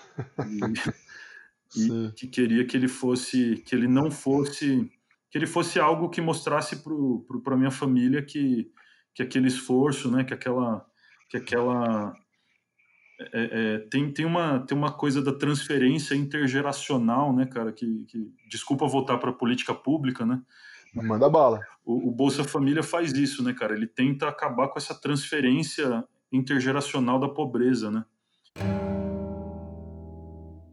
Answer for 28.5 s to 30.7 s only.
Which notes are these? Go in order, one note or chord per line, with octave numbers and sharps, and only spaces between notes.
E2 G#2 G3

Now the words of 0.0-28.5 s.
e, e que queria que ele fosse, que ele não fosse, que ele fosse algo que mostrasse para minha família que, que aquele esforço, né, que aquela, que aquela é, é, tem, tem, uma, tem uma coisa da transferência intergeracional, né, cara, que, que desculpa voltar para a política pública, né, Manda bala. O, o, Bolsa Família faz isso, né, cara? Ele tenta acabar com essa transferência intergeracional da pobreza, né?